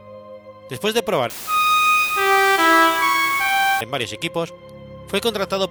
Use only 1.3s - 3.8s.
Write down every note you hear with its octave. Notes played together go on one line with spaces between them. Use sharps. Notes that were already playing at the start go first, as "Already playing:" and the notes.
D#6
G4
E4
C#6
G5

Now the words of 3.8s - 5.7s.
en varios equipos, fue contratado